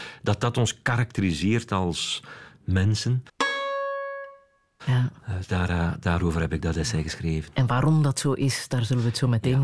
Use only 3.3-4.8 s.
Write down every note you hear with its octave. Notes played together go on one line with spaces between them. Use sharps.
C#5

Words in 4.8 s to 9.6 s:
Ja. Uh, daar, uh, daarover heb ik dat essay geschreven. En waarom dat zo is, daar zullen we het zo meteen ja.